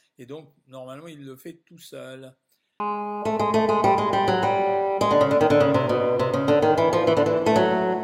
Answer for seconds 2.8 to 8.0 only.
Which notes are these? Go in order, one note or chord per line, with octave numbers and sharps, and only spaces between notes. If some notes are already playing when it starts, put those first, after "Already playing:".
Already playing: G#3
A3
G#3
A3
G#3
G3
G#3
G3
F#3
G3
G#3
D3
C#3
D3
D#3
D3
C#3
C3
B2
C3
C#3
D3
D#3
E3
F3
E3
D3
E3
A3
F#3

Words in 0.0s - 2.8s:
et donc normalement il le fait tout seul.